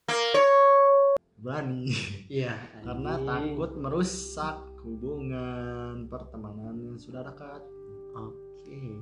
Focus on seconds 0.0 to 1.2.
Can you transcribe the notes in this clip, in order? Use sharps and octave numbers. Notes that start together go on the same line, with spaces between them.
A#3
C#5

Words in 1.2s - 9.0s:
Berani. Iya. Karena takut merusak hubungan pertemanan yang sudah dekat oke.